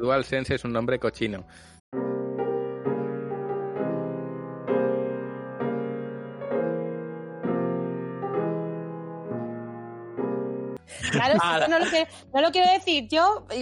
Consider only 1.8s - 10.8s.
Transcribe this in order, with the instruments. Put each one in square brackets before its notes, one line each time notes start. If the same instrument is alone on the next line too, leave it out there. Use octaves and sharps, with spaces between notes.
[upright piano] C3 G3 A#3
G4 A#4
C#3 G3 A#3 G#4
G4
G4
C3 E3 G#3 G#4
C3 G3 A#3 G#4 C5
C#3 G3 A#3
C#5
E3 A#3 G#4 C5
C3 F3 A#3
G4
E3 G#3 G#4
G#3
A#2
C3 G3 A#3 G#4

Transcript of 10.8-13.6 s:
Claro, no, lo quiero, no lo quiero decir yo,